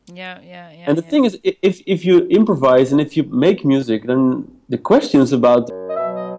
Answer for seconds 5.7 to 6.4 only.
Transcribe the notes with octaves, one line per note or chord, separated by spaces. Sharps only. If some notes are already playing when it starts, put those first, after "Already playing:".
Already playing: F#2
D#5
B2 F#3 E5
D#5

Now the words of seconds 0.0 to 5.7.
Yeah, yeah, yeah. And the yeah. thing is, if if you improvise and if you make music, then the questions about